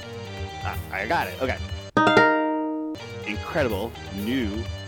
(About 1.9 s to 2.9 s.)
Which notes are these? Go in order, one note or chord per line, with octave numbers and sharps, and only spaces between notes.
D#4
F5
A#4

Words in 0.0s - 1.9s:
Ah, I got it. Okay.